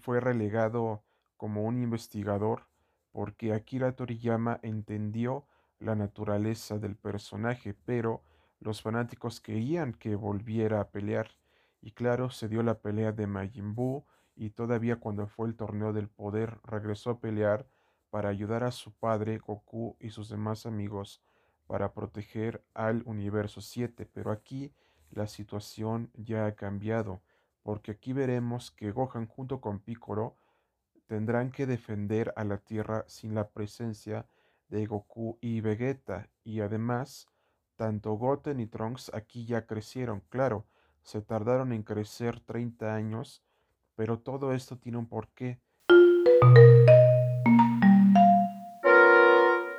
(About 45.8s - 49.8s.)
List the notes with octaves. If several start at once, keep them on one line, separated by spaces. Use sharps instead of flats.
F4
B4
B2
A#4
D#5
A#3
A#5
G3
F5
B3 C#4 F4 A#4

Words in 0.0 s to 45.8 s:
fue relegado como un investigador porque Akira Toriyama entendió la naturaleza del personaje, pero los fanáticos querían que volviera a pelear. Y claro, se dio la pelea de Majin y todavía cuando fue el torneo del poder regresó a pelear para ayudar a su padre Goku y sus demás amigos para proteger al universo 7. Pero aquí la situación ya ha cambiado, porque aquí veremos que Gohan junto con Piccolo tendrán que defender a la Tierra sin la presencia de Goku y Vegeta, y además, tanto Goten y Trunks aquí ya crecieron, claro, se tardaron en crecer 30 años, pero todo esto tiene un porqué,